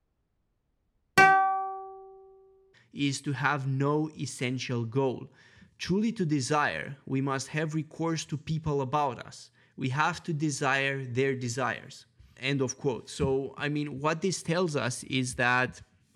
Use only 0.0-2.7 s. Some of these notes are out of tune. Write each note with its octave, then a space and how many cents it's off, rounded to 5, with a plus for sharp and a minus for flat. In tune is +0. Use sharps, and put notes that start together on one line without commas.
G4 -30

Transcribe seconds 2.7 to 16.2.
is to have no essential goal, Truly to desire, we must have recourse to people about us. We have to desire their desires. End of quote. So, I mean, what this tells us is that